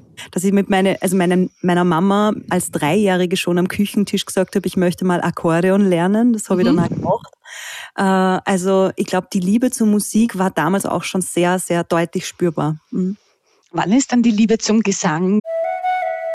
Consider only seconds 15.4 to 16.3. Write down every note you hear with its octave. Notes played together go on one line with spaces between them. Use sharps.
E5
F#5
F#5
E5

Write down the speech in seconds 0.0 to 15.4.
dass ich mit meine, also meine, meiner Mama als Dreijährige schon am Küchentisch gesagt habe, ich möchte mal Akkordeon lernen. Das habe ich mhm. dann auch gemacht. Äh, also ich glaube, die Liebe zur Musik war damals auch schon sehr, sehr deutlich spürbar. Mhm. Wann ist dann die Liebe zum Gesang